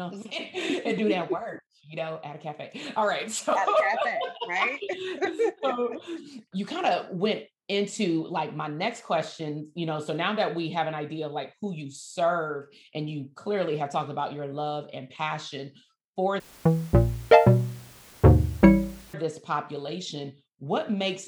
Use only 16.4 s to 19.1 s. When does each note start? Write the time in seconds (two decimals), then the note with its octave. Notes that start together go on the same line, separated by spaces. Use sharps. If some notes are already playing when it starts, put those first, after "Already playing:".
16.65 E3
16.93 A#1 A#2
17.31 A#4 D#5 F5 A5
17.46 B2 G3
18.24 D#2 G#2 B2 D3
18.63 A1 G3 E4 C#5 C#7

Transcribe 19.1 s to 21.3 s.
this population, what makes